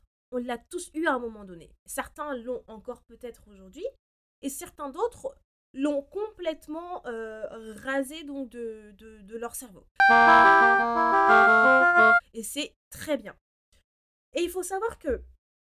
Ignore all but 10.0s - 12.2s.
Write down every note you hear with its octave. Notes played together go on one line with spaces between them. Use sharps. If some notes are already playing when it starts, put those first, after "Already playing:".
Already playing: G5
A#3
E4
G4
A#3
A#3
E4
G4
A3 F5
A3
C4
F4
A3